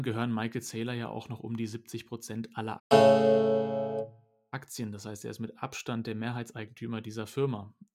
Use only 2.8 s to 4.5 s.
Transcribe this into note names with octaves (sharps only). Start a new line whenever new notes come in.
A2 C#3 A3